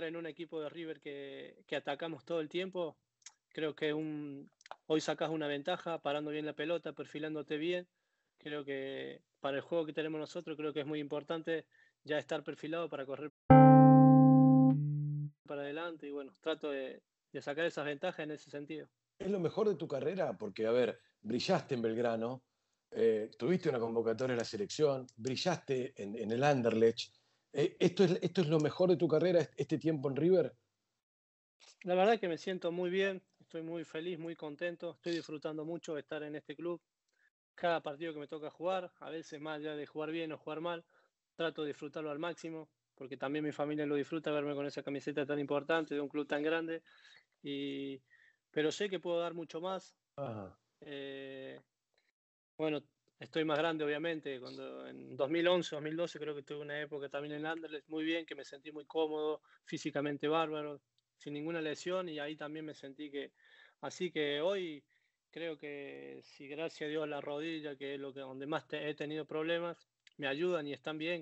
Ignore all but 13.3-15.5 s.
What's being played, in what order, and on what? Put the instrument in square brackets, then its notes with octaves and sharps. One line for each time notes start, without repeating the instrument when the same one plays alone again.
[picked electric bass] D3 [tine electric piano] C4